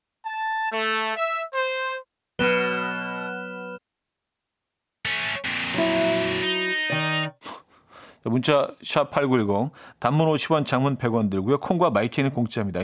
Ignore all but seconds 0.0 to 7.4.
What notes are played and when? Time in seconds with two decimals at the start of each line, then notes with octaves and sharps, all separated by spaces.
0.25 A5
0.71 A3
1.16 E5
1.53 C5
2.39 B2 F#3 B3 B4 F6 E7 G7
5.05 A3 C#4
5.45 F2 A#2
5.74 F#3 E4
6.42 D#4
6.90 D#3 D5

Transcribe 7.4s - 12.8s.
문자 샵8910 단문 50원 장문 100원 들고요. 콩과 마이케이는 공짜입니다.